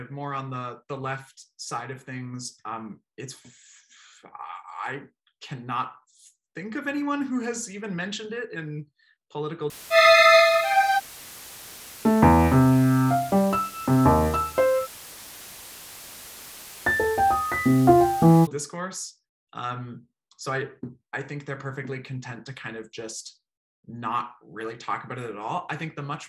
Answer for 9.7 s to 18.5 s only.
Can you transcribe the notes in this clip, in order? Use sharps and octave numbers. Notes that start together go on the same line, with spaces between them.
E5 D#6 A6 C7
G5
A3
E2
C3
F5
G3
E6
C3
D#2
E6
C5
A6
A4
G5
D#6
B6
C3
F4
G5
E3